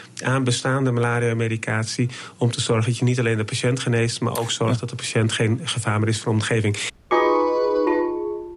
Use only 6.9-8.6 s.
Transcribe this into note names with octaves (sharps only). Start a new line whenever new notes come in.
D#4 F4 F#4 G#4 B4 C#6 D6
F4 G4 A5